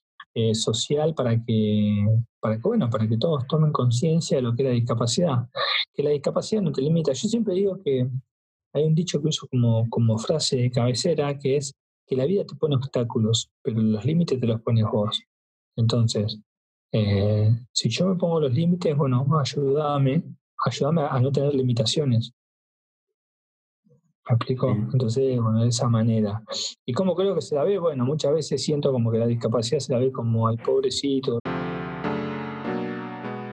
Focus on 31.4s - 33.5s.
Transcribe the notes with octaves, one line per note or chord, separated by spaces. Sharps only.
D2 C3 F3 A3
F#2 C#3 F#3 A3 D4
B2 F#3 A#3 D4
B2 G#3 B3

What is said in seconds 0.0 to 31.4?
eh, social para que, para que, bueno, para que todos tomen conciencia de lo que es la discapacidad. Que la discapacidad no te limita. Yo siempre digo que hay un dicho que uso como, como frase de cabecera, que es que la vida te pone obstáculos, pero los límites te los pones vos. Entonces, eh, si yo me pongo los límites, bueno, ayúdame, ayúdame a no tener limitaciones. ¿Me explico? Entonces, bueno, de esa manera. ¿Y cómo creo que se la ve? Bueno, muchas veces siento como que la discapacidad se la ve como al pobrecito o